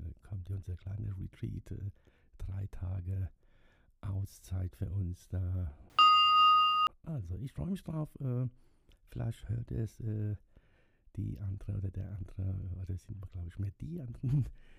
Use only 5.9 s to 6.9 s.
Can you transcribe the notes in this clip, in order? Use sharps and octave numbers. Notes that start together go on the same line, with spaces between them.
D#6